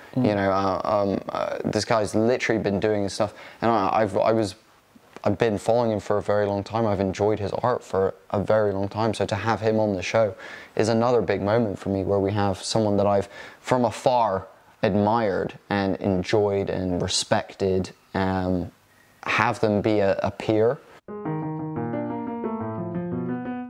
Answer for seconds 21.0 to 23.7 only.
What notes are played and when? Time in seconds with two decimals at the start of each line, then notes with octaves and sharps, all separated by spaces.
21.08 G#3
21.25 D#3
21.42 D#3
21.59 D#3
21.76 A#2
21.93 D4
22.10 A#3
22.27 A#3
22.44 A3
22.60 A2
22.78 F3
22.94 F3
23.12 B2
23.29 B3
23.45 B3